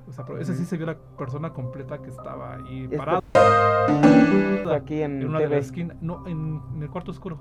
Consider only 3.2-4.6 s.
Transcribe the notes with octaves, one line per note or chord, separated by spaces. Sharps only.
G#2 A#4 C5 D#5 F5 D#6
D3
E3 A#3 C#4 D4 G5
G3